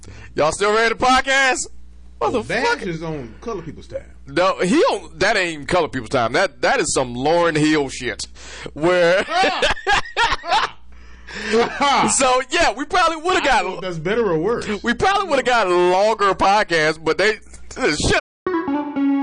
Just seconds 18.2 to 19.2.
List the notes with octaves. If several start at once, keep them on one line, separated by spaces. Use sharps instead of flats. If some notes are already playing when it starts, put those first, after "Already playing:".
F#4
E4
C#4
D4
C#4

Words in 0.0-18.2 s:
Y'all still ready to podcast? Bash Motherfucker! is on color people's time. No, he don't. That ain't color people's time. That that is some Lauryn Hill shit. Where ah! Ah! so yeah, we probably would have I don't know if got that's better or worse. we probably would have got a longer podcast, but they shit.